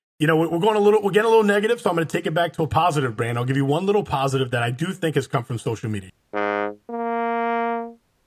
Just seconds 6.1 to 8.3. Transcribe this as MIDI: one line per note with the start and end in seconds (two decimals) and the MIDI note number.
6.33 6.68 44
6.90 7.91 58